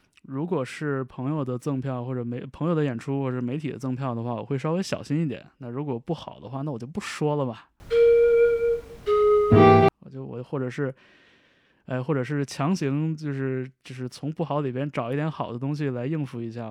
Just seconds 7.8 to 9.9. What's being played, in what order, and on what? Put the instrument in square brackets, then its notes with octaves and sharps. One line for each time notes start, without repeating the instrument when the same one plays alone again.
[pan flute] A#4
G#4
[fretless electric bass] G#2 A#3 [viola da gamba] E3 G4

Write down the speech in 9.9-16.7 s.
我就我或者是，哎，或者是强行就是就是从不好里边找一点好的东西来应付一下。